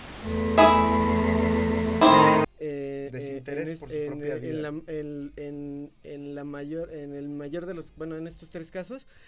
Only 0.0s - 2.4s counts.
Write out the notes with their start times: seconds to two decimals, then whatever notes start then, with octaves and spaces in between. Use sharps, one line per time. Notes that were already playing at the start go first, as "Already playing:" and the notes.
0.22 E2 A3
0.58 E4 G#4 E5
2.01 A2 D#3 C4 E4